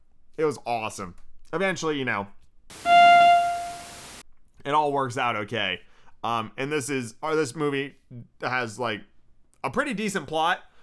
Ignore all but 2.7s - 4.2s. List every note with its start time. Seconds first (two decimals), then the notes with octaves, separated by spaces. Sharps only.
2.87 F5